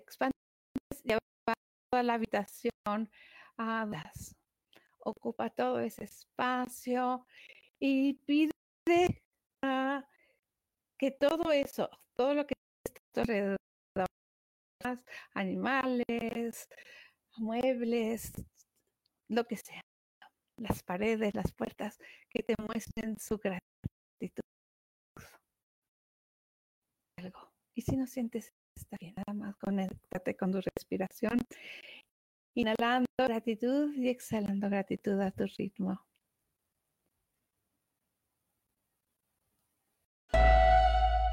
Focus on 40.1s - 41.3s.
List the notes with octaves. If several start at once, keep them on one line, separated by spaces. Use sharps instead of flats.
A1 E5 F#5